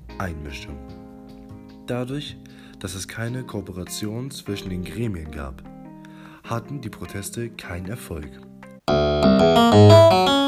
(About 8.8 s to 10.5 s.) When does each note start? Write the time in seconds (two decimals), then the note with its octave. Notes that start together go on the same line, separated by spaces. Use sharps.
8.88 D2
9.23 C2
9.40 E2
9.56 A#3
9.72 G#2
9.90 E4
10.11 F#3
10.27 C#4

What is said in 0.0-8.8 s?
Einmischung. Dadurch, dass es keine Kooperation zwischen den Gremien gab, hatten die Proteste keinen Erfolg.